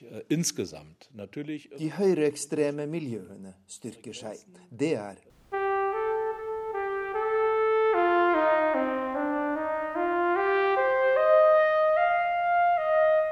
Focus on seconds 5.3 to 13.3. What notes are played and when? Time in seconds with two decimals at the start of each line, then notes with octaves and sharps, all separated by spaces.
5.53 G4
5.93 A4
6.33 A4
6.74 G4
7.14 A4
7.94 F4
8.34 D#4
8.74 C4
9.15 D4
9.56 D#4
9.96 F4
10.36 G4
10.77 C5
11.17 D#5
11.97 F5
12.78 D#5